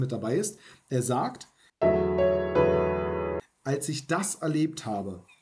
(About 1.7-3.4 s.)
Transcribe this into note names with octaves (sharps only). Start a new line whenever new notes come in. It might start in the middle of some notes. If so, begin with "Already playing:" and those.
E2 D3 F#3 A3 E5
C#5
E2 D3 F#3 A3 B4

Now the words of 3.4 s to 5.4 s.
als ich das erlebt habe,